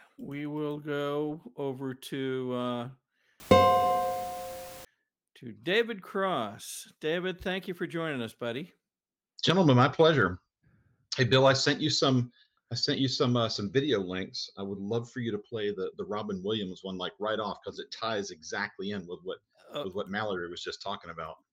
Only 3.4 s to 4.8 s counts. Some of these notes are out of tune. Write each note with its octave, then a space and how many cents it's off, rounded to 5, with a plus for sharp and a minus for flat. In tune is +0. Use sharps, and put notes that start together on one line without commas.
C5 +0 F#5 -45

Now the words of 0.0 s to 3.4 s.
we will go over to uh,